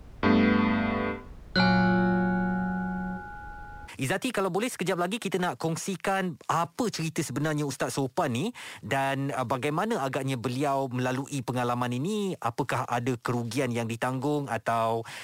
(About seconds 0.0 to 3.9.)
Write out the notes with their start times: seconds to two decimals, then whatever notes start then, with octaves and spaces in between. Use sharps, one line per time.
0.23 G2 A3 B3
1.56 F#2 A#2 F#3 F4 G#5 F6 F#6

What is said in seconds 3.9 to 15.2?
Izati kalau boleh sekejap lagi kita nak kongsikan apa cerita sebenarnya Ustaz Sopan ni dan uh, bagaimana agaknya beliau melalui pengalaman ini apakah ada kerugian yang ditanggung atau